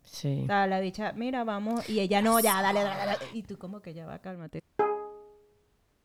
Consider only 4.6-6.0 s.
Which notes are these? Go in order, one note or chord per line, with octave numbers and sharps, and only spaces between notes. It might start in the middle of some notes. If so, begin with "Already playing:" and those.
G#4